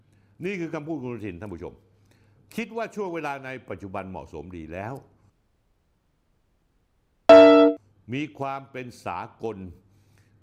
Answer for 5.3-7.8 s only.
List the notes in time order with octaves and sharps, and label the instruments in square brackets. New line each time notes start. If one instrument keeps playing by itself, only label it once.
[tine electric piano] D4 A#4 [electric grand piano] E5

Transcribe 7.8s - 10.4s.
มีความเป็นสากล